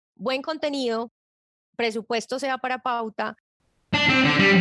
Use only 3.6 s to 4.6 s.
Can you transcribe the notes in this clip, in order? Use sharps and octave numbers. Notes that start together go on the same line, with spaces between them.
D4
C4
D3
G3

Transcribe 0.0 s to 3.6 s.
buen contenido, presupuesto sea para pauta